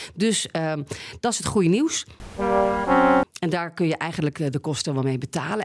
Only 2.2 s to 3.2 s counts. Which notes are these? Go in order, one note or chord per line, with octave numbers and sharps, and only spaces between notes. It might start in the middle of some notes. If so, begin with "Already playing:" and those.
G3 A#3
F#3 C4 C#4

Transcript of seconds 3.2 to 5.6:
En daar kun je eigenlijk de kosten wel mee betalen.